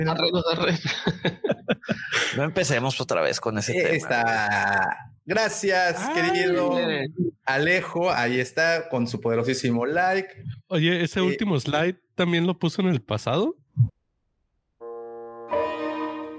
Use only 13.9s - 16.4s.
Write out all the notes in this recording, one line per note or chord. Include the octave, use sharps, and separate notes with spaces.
A#2
D#4 A#4 D5 B5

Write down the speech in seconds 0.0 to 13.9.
Chatarreros de red. No empecemos otra vez con ese tema. Está. Gracias, querido Alejo. Ahí está con su poderosísimo like. Oye, ese Eh, último slide también lo puso en el pasado.